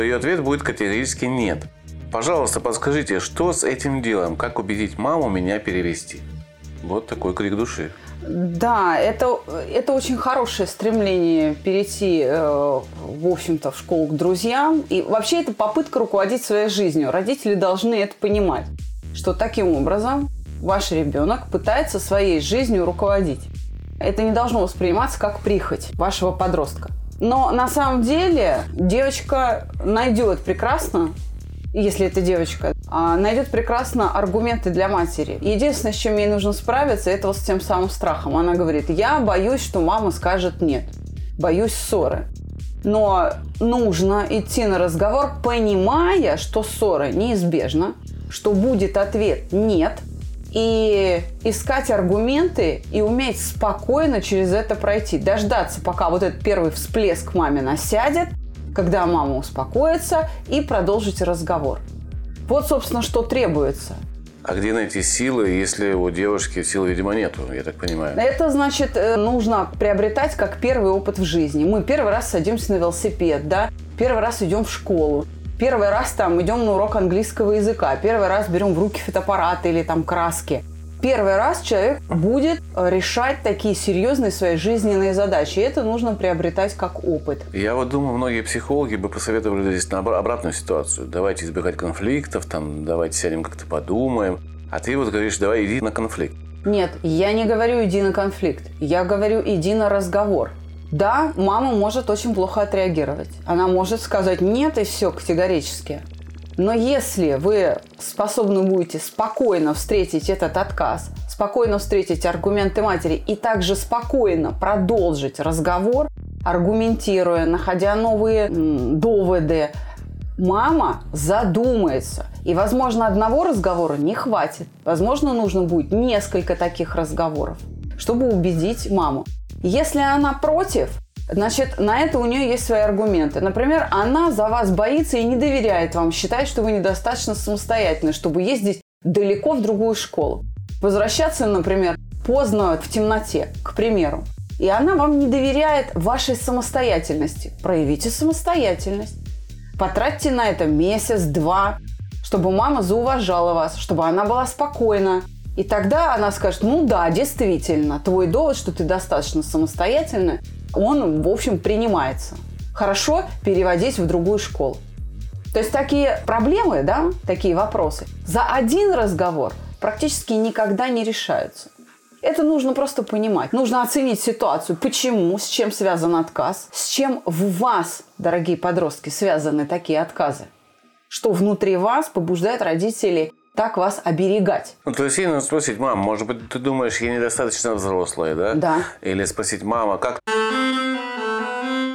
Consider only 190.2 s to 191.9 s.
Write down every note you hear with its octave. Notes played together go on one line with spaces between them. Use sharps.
A3
C4
C4
B3
A3
B3
C4